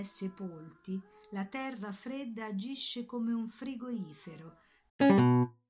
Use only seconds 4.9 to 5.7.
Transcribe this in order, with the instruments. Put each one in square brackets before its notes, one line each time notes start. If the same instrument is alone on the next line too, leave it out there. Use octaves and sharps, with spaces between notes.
[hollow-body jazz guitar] C#4
G3
B2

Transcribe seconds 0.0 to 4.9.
sepolti, la terra fredda agisce come un frigorifero,